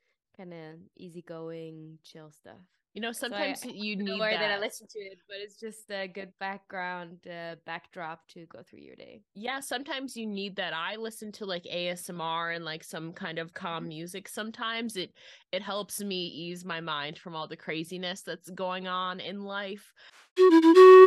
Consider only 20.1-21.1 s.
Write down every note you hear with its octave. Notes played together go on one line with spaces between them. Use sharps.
F#4
E4
E4
F#4